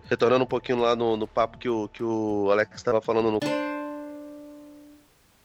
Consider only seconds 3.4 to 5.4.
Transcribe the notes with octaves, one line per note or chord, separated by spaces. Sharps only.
D4 C5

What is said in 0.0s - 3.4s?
Retornando um pouquinho lá no, no papo que o, que o Alex estava falando no